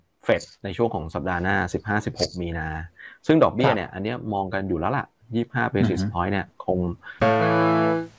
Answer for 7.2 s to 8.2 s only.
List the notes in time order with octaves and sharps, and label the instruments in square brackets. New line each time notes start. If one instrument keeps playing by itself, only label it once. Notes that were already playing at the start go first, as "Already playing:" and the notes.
[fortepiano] A2 [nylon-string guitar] A3 C#5 F5
[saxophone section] E3